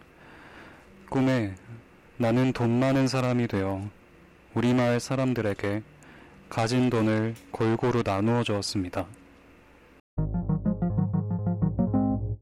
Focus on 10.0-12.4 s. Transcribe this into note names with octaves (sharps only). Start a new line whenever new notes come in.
G#1 D#3
F3
G#1
D#3 F#3
G#2 F3 G#3
F3
G#2
D#3 F#3
G#2 D#3 F#3
F3
G#2
F3
A#1 D#3 F#3
F#3 A#3
G#2
G#3 C4
A#1